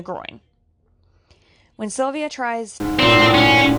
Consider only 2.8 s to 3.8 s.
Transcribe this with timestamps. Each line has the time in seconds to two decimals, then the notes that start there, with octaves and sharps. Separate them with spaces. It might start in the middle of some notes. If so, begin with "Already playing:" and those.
Already playing: G#2
2.99 A#2 C4
3.07 A2
3.14 G#2
3.21 A2
3.34 G#2 C#4